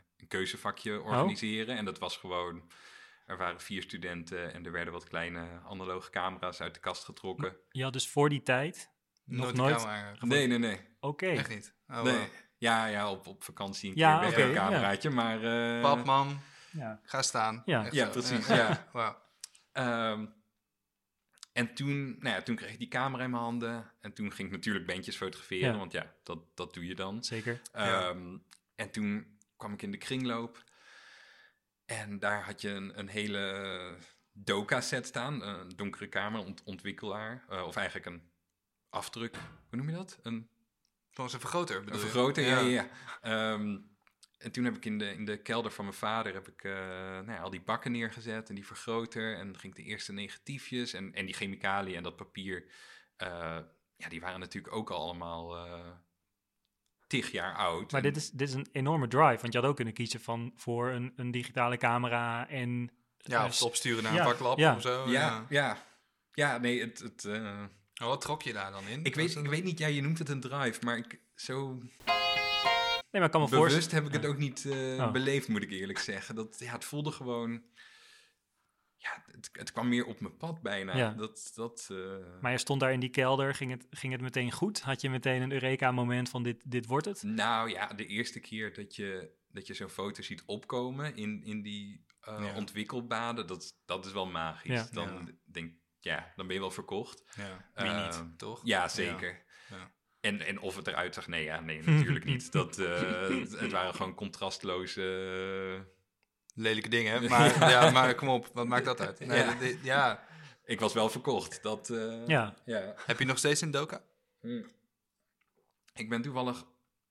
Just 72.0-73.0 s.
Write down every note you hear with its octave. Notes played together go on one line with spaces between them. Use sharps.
G#4 C5 F5 C6
G#4
A#4 C5 F5 C6